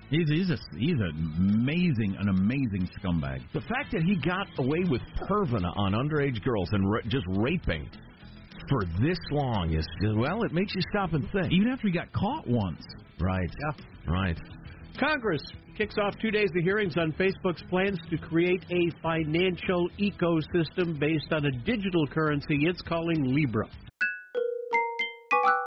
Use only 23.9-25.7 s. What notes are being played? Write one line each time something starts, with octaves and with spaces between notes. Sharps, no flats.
F#6 G#6 E7
A#4 B4
A#4 A#5 C7
C7 G7
B4 G#5 C#6 D6 B6 D#7
G5 D6 E6 F#6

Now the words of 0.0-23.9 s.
he's he's a, he's an amazing an amazing scumbag. The fact that he got away with pervana on underage girls and ra- just raping for this long is well, it makes you stop and think. Even after he got caught once. Right. Yeah. Right. Congress kicks off two days of hearings on Facebook's plans to create a financial ecosystem based on a digital currency it's calling Libra.